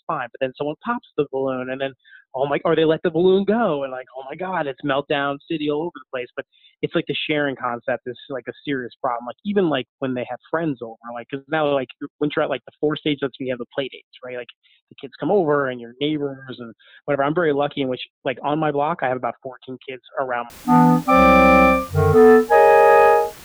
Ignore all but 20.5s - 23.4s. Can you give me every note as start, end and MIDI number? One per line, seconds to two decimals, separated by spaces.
20.67 20.95 52
20.67 20.95 59
20.67 20.95 62
21.08 21.79 36
21.08 21.79 54
21.08 21.79 60
21.08 21.79 72
21.08 21.79 74
21.08 21.79 86
21.90 22.11 42
21.90 22.11 50
21.90 22.11 51
22.13 22.38 59
22.13 22.38 69
22.51 23.24 68
22.51 23.24 70
22.51 23.24 73
22.51 23.24 75
22.51 23.24 80